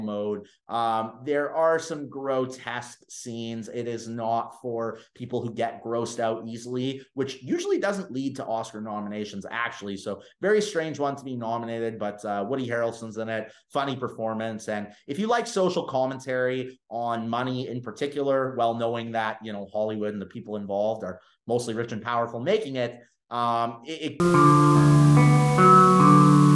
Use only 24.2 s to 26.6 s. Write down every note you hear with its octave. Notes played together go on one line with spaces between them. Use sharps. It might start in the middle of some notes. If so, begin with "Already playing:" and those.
Already playing: F3
D3
D2
B3
F#3
D3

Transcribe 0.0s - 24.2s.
mode. Um, there are some grotesque scenes. It is not for people who get grossed out easily, which usually doesn't lead to Oscar nominations, actually. So, very strange one to be nominated, but uh, Woody Harrelson's in it. Funny performance. And if you like social commentary on money in particular, well, knowing that, you know, Hollywood and the people involved are mostly rich and powerful making it, um, it, it,